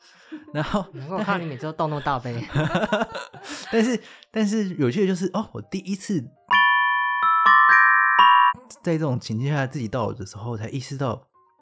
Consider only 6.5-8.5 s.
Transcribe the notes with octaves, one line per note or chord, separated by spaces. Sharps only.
B5 C#6 A6 D7 G7
E6
C6 D6 A6 A#6
G6 G#6 A#6 D7
B5 C#6 F7